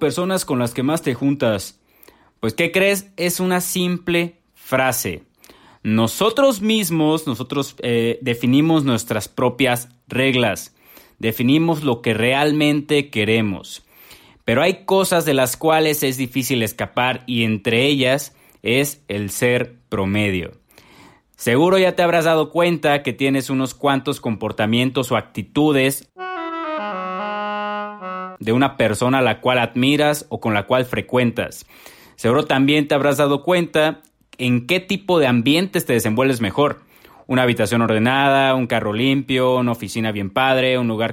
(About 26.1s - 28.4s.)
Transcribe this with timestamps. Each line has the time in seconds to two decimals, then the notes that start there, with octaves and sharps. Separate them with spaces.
26.19 F#4
26.37 E4
26.51 E4
26.65 D#4
26.78 G#3
26.92 F#3
27.19 G#3
28.01 F#3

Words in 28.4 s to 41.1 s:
de una persona a la cual admiras o con la cual frecuentas. Seguro también te habrás dado cuenta en qué tipo de ambientes te desenvuelves mejor. Una habitación ordenada, un carro limpio, una oficina bien padre, un lugar